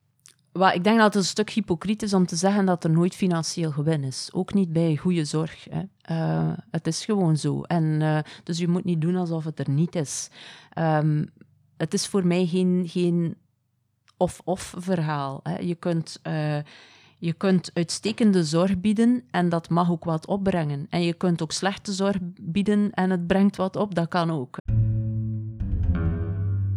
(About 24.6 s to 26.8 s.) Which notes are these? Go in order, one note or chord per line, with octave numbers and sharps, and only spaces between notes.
A2
G2
E2
F2
E2
G2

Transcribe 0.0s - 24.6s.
Ik denk dat het een stuk hypocriet is om te zeggen dat er nooit financieel gewin is. Ook niet bij goede zorg. Hè. Uh, het is gewoon zo. En, uh, dus je moet niet doen alsof het er niet is. Um, het is voor mij geen, geen of-of verhaal. Hè. Je, kunt, uh, je kunt uitstekende zorg bieden en dat mag ook wat opbrengen. En je kunt ook slechte zorg bieden en het brengt wat op, dat kan ook.